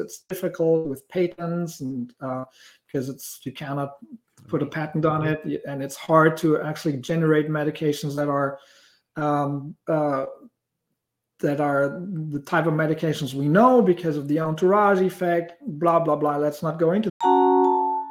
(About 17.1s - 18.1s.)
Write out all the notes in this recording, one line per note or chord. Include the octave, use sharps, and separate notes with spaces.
C#4 F#4 F#5 A5 A#5
A5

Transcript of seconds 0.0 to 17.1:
it's difficult with patents and uh, because it's you cannot put a patent on it. And it's hard to actually generate medications that are um, uh, that are the type of medications we know because of the entourage effect blah blah blah. Let's not go into